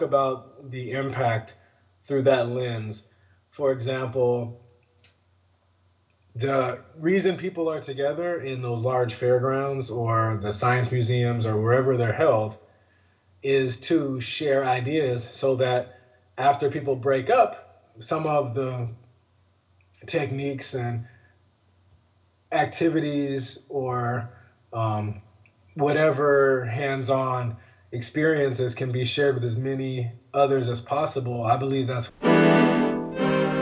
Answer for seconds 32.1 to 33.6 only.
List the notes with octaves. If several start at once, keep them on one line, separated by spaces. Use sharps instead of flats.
E3 G3 G#3 B3 D4 A4
D#3 G3 C4 C5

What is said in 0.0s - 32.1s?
about the impact through that lens for example, the reason people are together in those large fairgrounds or the science museums or wherever they're held is to share ideas so that after people break up, some of the techniques and activities or um, whatever hands on experiences can be shared with as many others as possible. I believe that's